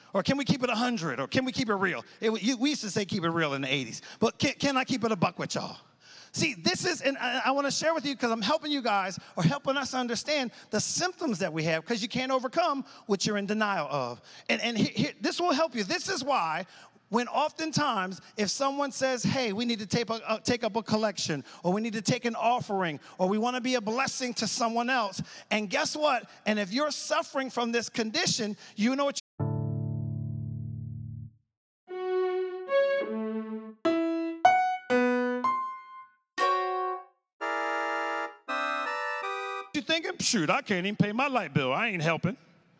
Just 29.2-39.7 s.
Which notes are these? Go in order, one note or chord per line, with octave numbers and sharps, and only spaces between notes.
F1 A2 D3
F#4
C#5
A3
E4
F#5
B3
C6
F#4 C5 C#5 G5
E4 G#4 A#4 D5 F6
C4 D4 C5 E5 D#6 E6
B4 D5 A5 A#5 E6
G4 B4 D6 D#6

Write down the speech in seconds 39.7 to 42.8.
you're thinking shoot i can't even pay my light bill i ain't helping